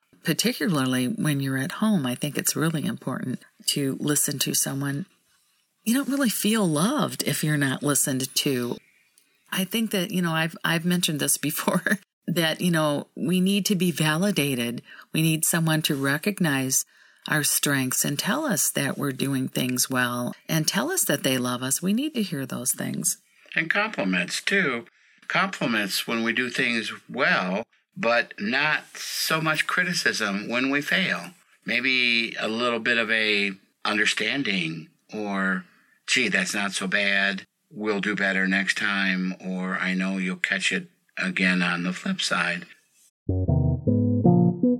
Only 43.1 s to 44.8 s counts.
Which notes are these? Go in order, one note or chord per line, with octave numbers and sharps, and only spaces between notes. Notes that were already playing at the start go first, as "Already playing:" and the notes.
F#2
E2 C3 D#3
G#2 B3
A#2 C#3 F3 A#3
B3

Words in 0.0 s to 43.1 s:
particularly when you're at home. I think it's really important to listen to someone. You don't really feel loved if you're not listened to I think that, you know, I've, I've mentioned this before that, you know, we need to be validated. We need someone to recognize our strengths and tell us that we're doing things well and tell us that they love us. We need to hear those things. And compliments too. Compliments when we do things well, but not so much criticism when we fail. Maybe a little bit of a understanding or, gee, that's not so bad we'll do better next time, or I know you'll catch it again on the flip side.